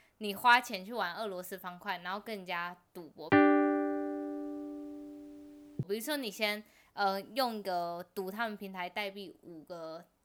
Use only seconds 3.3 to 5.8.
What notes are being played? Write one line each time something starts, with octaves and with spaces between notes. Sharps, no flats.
D4 G4